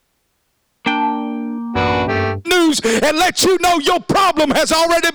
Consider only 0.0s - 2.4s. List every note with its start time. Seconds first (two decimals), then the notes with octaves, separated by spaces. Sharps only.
0.86 A#3 D4 G5
1.75 A1 F#2 D4 F#4 B4
2.08 G2 A3 G4